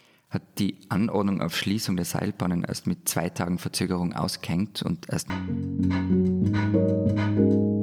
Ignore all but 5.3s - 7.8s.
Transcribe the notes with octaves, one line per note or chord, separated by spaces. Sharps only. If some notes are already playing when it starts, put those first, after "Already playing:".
Already playing: F#2
C#3 A#3
F#2
F#3 C#4 F#4
G#2
F#3 D#4 A#4 C#5
G#2
G#3 C#4 F#4 A#4